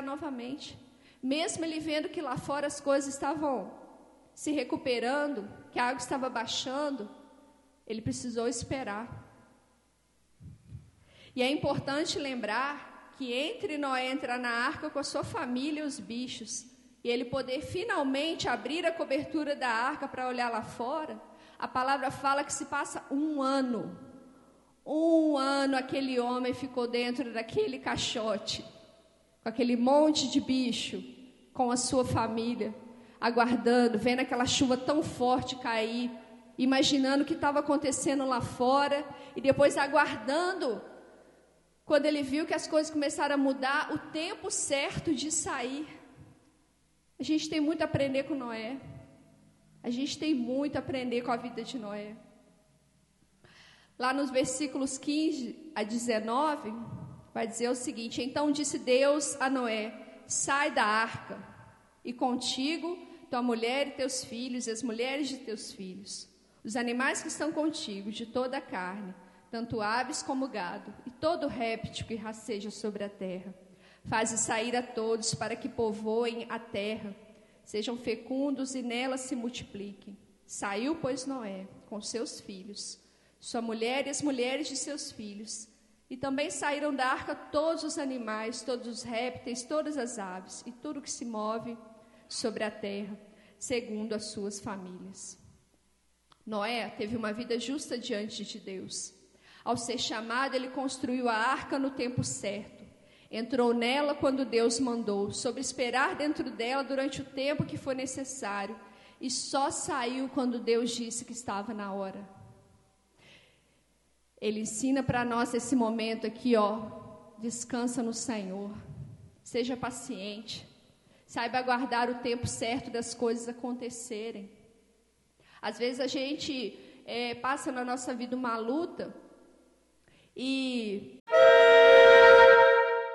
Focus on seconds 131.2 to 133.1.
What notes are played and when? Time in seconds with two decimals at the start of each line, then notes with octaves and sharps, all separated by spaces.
131.33 A#4 C5 E5
131.82 C5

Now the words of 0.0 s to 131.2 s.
novamente. Mesmo ele vendo que lá fora as coisas estavam se recuperando, que a água estava baixando, ele precisou esperar. E é importante lembrar que entre Noé entrar na arca com a sua família e os bichos, e ele poder finalmente abrir a cobertura da arca para olhar lá fora, a palavra fala que se passa um ano. Um ano aquele homem ficou dentro daquele caixote, com aquele monte de bicho, com a sua família, aguardando, vendo aquela chuva tão forte cair, imaginando o que estava acontecendo lá fora, e depois aguardando quando ele viu que as coisas começaram a mudar, o tempo certo de sair. A gente tem muito a aprender com Noé. A gente tem muito a aprender com a vida de Noé. Lá nos versículos 15 a 19, vai dizer o seguinte: Então disse Deus a Noé: Sai da arca, e contigo tua mulher e teus filhos, e as mulheres de teus filhos, os animais que estão contigo, de toda a carne tanto aves como gado, e todo réptil que rasteja sobre a terra. Faze sair a todos para que povoem a terra, sejam fecundos e nela se multipliquem. Saiu, pois, Noé com seus filhos, sua mulher e as mulheres de seus filhos, e também saíram da arca todos os animais, todos os répteis, todas as aves e tudo que se move sobre a terra, segundo as suas famílias. Noé teve uma vida justa diante de Deus. Ao ser chamado, ele construiu a arca no tempo certo. Entrou nela quando Deus mandou, sobre esperar dentro dela durante o tempo que foi necessário, e só saiu quando Deus disse que estava na hora. Ele ensina para nós esse momento aqui, ó, descansa no Senhor. Seja paciente. Saiba aguardar o tempo certo das coisas acontecerem. Às vezes a gente é, passa na nossa vida uma luta e